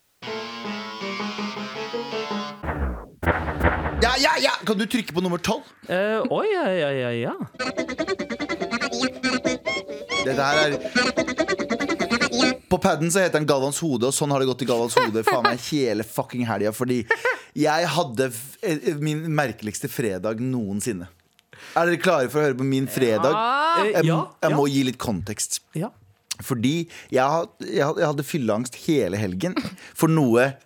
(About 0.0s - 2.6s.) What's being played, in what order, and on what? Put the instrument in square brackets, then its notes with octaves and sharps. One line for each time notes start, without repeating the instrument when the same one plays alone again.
[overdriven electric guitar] B2
[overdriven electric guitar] A#2 [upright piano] A3
[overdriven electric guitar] A2 [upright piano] G#3
[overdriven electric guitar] A#2 [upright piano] G3
[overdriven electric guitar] B2 [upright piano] G#3
[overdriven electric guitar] C3 [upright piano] G#3
[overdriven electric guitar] C3 [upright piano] G#3
[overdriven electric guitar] C#3 [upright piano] A3
[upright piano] A#3
[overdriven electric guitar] D3 [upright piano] A3
[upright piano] G#3